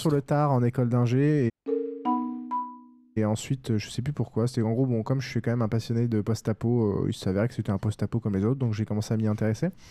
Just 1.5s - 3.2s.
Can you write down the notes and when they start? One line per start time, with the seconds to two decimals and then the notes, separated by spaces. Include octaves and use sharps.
1.66 C#4 A4 A#4
2.05 B3 D#4 F#5 B5
2.51 B5